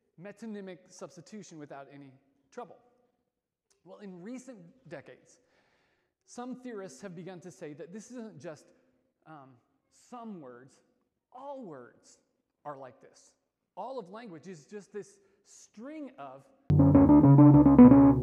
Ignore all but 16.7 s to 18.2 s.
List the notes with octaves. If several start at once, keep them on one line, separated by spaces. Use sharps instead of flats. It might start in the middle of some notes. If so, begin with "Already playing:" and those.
Already playing: F#2 D3
C#4
D2 C#4
D4
C#3 C#4
D4
C#2 D4
C#4
B3
B2
C#4